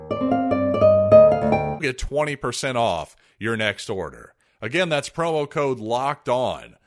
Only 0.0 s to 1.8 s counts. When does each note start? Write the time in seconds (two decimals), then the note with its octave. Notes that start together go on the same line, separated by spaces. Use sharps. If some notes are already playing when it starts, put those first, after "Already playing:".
Already playing: D#2
0.11 D5
0.21 C4
0.31 F5
0.51 G2 D5
0.74 D5
0.81 G2 D#5
1.11 D2 D#5
1.32 F5
1.41 D2
1.52 G5